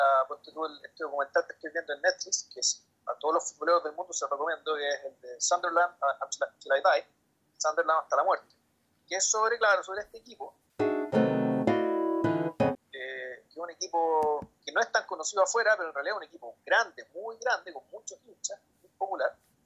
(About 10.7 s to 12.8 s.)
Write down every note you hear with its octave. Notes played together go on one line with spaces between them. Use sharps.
D4 D#4 F#4 G#4 E5
C3 D#3 F#3 A3 B3 C4
E4 F#4 D5 D#5 F5
D3 E3 D#4 F4 B4
F2 C#3 B3 C4 C#5 D#5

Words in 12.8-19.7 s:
que es un equipo que no es tan conocido afuera, pero en realidad es un equipo grande, muy grande, con muchos hinchas, muy popular,